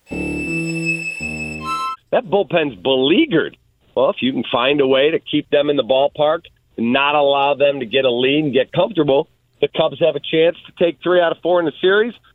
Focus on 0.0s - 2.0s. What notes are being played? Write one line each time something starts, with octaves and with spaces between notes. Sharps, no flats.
D1 E7
E3
D#2
C6 E6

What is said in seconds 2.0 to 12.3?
That bullpen's beleaguered. Well, if you can find a way to keep them in the ballpark not allow them to get a lead and get comfortable, the Cubs have a chance to take three out of four in the series.